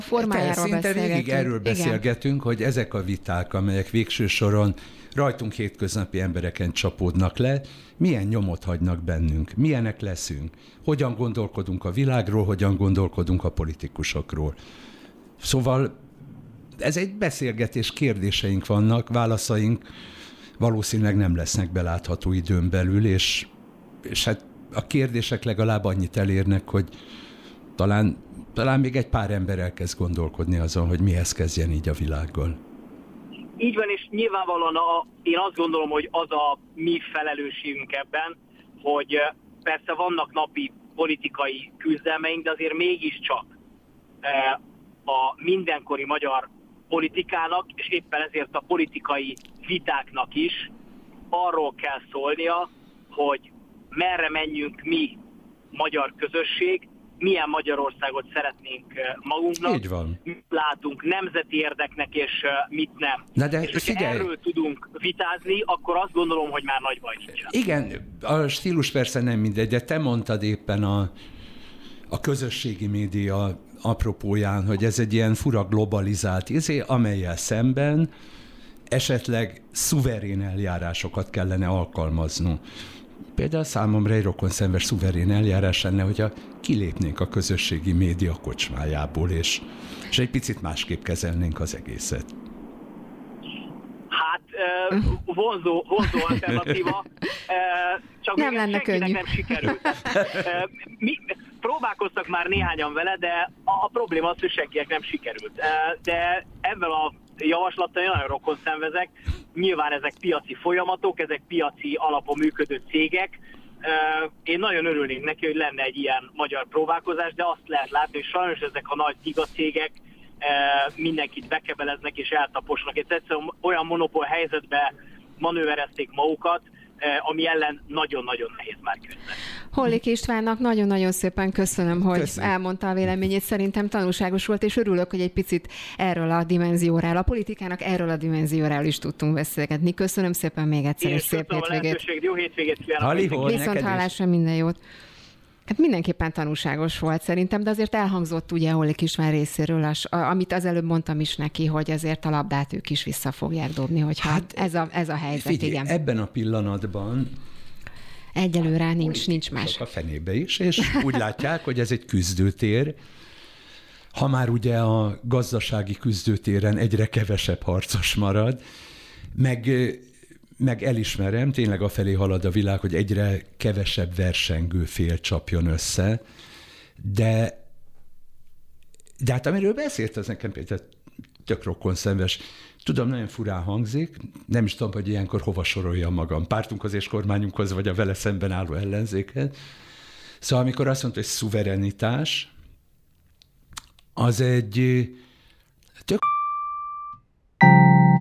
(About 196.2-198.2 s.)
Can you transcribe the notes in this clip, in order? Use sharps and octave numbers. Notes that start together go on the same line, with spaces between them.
D6
C#3 F3 G3 G5 A#5 B6